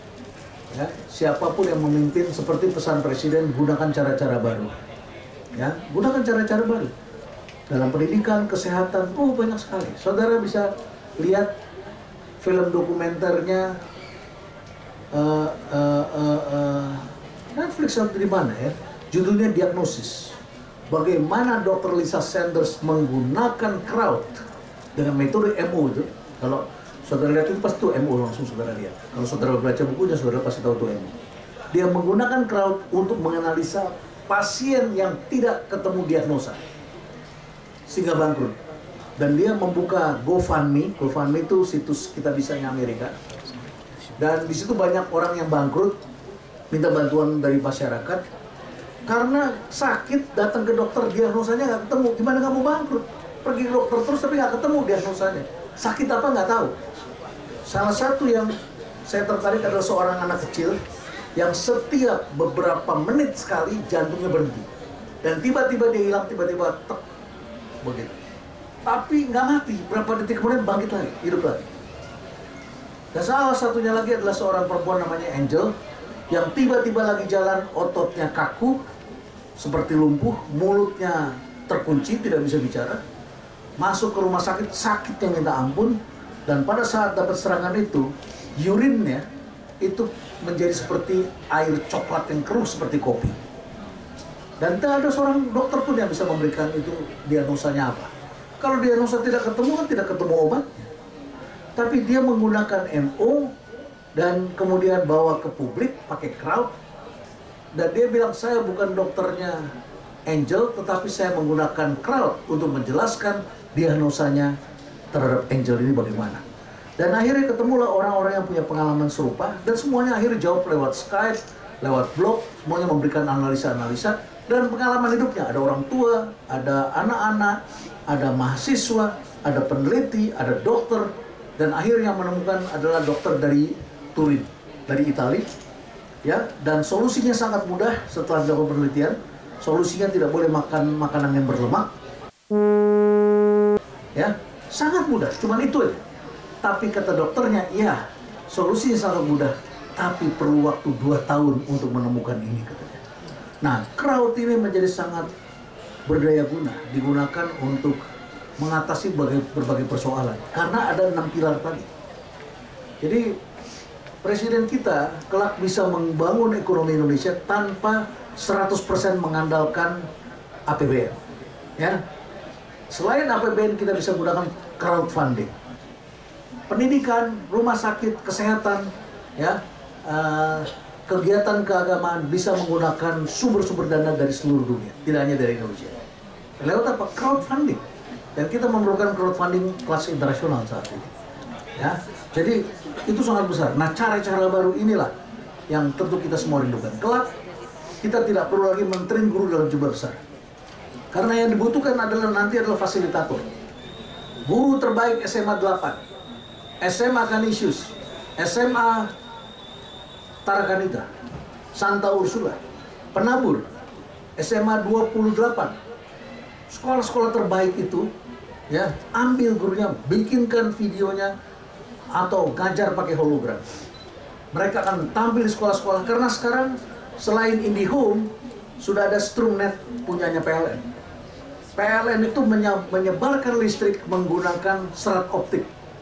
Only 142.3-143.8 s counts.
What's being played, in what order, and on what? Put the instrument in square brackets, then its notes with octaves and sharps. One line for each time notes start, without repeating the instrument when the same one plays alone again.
[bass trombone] G#3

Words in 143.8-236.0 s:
Ya, sangat mudah, cuman itu aja. Tapi kata dokternya, iya, solusinya sangat mudah, tapi perlu waktu 2 tahun untuk menemukan ini katanya. Nah, crowd ini menjadi sangat berdaya guna, digunakan untuk mengatasi berbagai persoalan. Karena ada enam pilar tadi. Jadi presiden kita kelak bisa membangun ekonomi Indonesia tanpa 100% mengandalkan APBN. Ya. Selain APBN kita bisa gunakan crowdfunding. Pendidikan, rumah sakit, kesehatan, ya, uh, kegiatan keagamaan bisa menggunakan sumber-sumber dana dari seluruh dunia, tidak hanya dari Indonesia. Lewat apa? Crowdfunding. Dan kita memerlukan crowdfunding kelas internasional saat ini. Ya, jadi itu sangat besar. Nah, cara-cara baru inilah yang tentu kita semua rindukan. Kelak kita tidak perlu lagi menterin guru dalam jumlah besar. Karena yang dibutuhkan adalah nanti adalah fasilitator. Guru terbaik SMA 8, SMA Canisius, SMA Tarakanita, Santa Ursula, Penabur, SMA 28. Sekolah-sekolah terbaik itu ya, ambil gurunya, bikinkan videonya atau ngajar pakai hologram. Mereka akan tampil di sekolah-sekolah karena sekarang selain IndiHome sudah ada Strumnet punyanya PLN. PLN itu menyebarkan listrik menggunakan serat optik.